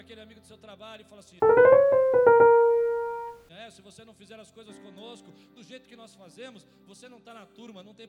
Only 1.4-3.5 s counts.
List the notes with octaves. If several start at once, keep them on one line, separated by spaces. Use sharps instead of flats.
A4
A#4
B4
C5
C#5
C5
B4
A#4
A#4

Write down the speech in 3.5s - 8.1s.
É, se você não fizer as coisas conosco, do jeito que nós fazemos, você não está na turma, não tem